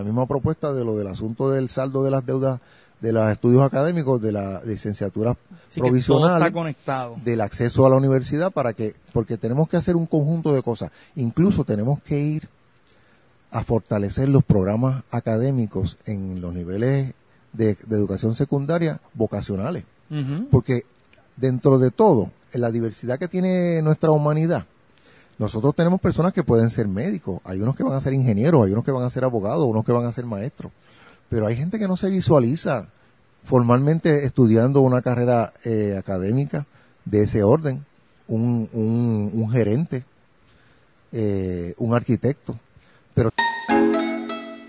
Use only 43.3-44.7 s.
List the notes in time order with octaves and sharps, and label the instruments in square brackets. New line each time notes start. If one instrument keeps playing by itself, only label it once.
[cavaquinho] A#5
[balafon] A#3 C#4 E4 G#4 C#5 [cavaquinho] G#5
[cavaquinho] E5
F#5
E5